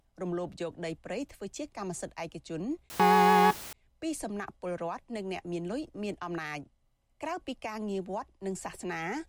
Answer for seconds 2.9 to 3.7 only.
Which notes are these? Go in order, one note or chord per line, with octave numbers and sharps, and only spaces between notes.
F#3 G#4